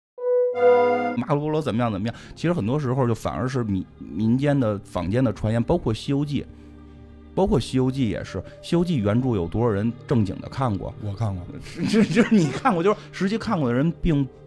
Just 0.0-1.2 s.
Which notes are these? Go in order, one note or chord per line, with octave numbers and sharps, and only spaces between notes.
B4
G#2 B3 B4 F5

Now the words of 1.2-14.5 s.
马可波罗怎么样怎么样？其实很多时候就反而是民民间的坊间的传言，包括《西游记》。包括《西游记》也是，《西游记》原著有多少人正经的看过？我看过，就就是你看过，就是实际看过的人并